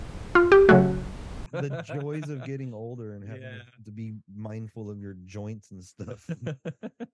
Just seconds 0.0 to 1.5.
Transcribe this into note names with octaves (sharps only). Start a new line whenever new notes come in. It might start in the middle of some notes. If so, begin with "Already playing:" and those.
F4
G4
C#3 F#3 A3 F#4